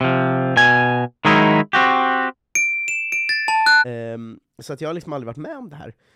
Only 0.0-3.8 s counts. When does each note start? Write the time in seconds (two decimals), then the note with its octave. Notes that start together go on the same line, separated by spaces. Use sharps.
0.01 C3 F3
0.57 B2 G#5
1.25 D#3 F#3 G#3 D#4 E4
1.73 C4 F#4 G4
2.55 D7
2.88 E7
3.12 D7
3.29 A6
3.48 A5
3.66 F#6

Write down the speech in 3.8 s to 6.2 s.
Ehm, så att jag har liksom aldrig varit med om det här.